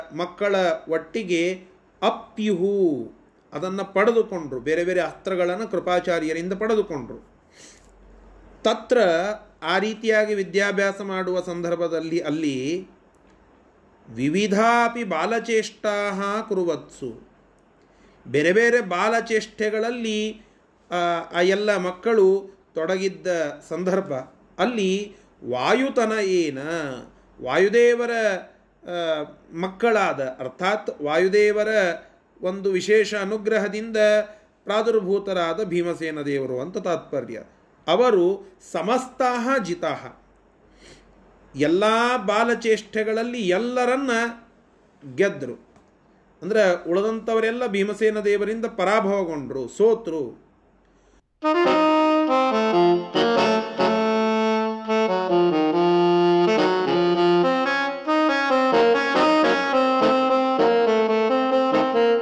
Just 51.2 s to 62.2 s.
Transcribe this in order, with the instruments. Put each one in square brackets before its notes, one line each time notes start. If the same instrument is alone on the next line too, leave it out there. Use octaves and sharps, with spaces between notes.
[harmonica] D#4
F4
F#3 C4 D#4
C4
A3
F3
D#3 F#3 A#3
C#3 F#3 A3
C#3 F#3 A3
A3
F#3
F3
D#3
F3
A3
D#3 F#3
C#3 F3
F3
C4
C#4
D#4
C#4
C4
D#3 F#3 A#3
C#4
F#3 C4 D#4
F#3 A#3 C#4
C4
D#3 A3 C4
C4
D#3 F#3 A#3
A3
A3
C4
C4
D#3 A3 C4
A#3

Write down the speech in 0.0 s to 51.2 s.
ಮಕ್ಕಳ ಒಟ್ಟಿಗೆ ಅಪ್ಯುಹು, ಅದನ್ನು ಪಡೆದುಕೊಂಡ್ರು. ಬೇರೆ ಬೇರೆ ಅಸ್ತ್ರಗಳನ್ನು ಕೃಪಾಚಾರ್ಯರಿಂದ ಪಡೆದುಕೊಂಡ್ರು. ತತ್ರ ಆ ರೀತಿಯಾಗಿ ವಿದ್ಯಾಭ್ಯಾಸ ಮಾಡುವ ಸಂದರ್ಭದಲ್ಲಿ ಅಲ್ಲಿ ವಿವಿಧಾಪಿ ಬಾಲಚೇಷ್ಟಾ ಕುರುವತ್ಸು. ಬೇರೆ ಬೇರೆ ಬಾಲಚೇಷ್ಟೆಗಳಲ್ಲಿ ಆ, ಎಲ್ಲ ಮಕ್ಕಳು ತೊಡಗಿದ್ದ ಸಂದರ್ಭ. ಅಲ್ಲಿ ವಾಯುತನ ಏನ? ವಾಯುದೇವರ ಮಕ್ಕಳಾದ ಅರ್ಥಾತ್ ವಾಯುದೇವರ ಒಂದು ವಿಶೇಷ ಅನುಗ್ರಹದಿಂದ ಪ್ರಾದುರ್ಭೂತರಾದ ಭೀಮಸೇನ ದೇವರು ಅಂತ ತಾತ್ಪರ್ಯ. ಅವರು ಸಮಸ್ತಾಹ ಜಿತಾಹ. ಎಲ್ಲ ಬಾಲಚೇಷ್ಟೆಗಳಲ್ಲಿ ಎಲ್ಲರನ್ನ ಗೆದ್ದರು ಅಂದರೆ ಉಳಿದಂಥವರೆಲ್ಲ ಭೀಮಸೇನ ದೇವರಿಂದ ಪರಾಭವಗೊಂಡರು, ಸೋತರು.